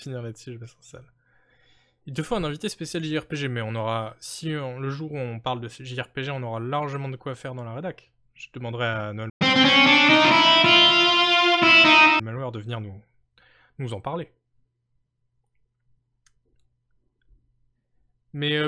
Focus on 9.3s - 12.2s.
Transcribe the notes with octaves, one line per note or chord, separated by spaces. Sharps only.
C4
C4
C#4
D4
D#4
F4
E4
F4
E4
D#4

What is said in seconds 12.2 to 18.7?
Malware de venir nous, en parler. Mais euh,